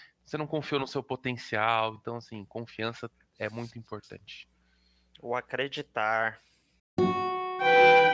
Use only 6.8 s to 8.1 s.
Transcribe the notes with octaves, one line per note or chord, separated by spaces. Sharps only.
F#4
B4 G5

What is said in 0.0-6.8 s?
Você não confiou no seu potencial, então assim, confiança é muito importante. O acreditar.